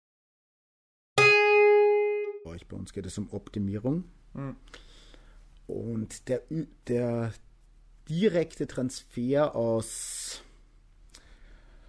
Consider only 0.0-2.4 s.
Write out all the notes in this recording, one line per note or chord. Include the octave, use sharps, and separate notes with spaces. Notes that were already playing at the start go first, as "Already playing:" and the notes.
G#4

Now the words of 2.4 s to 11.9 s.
euch. Bei uns geht es um Optimierung. Mhm. Und der, der direkte Transfer aus